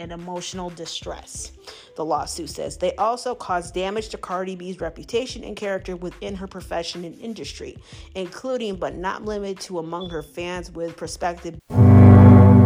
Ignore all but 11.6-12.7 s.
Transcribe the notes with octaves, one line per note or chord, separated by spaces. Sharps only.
G2 B2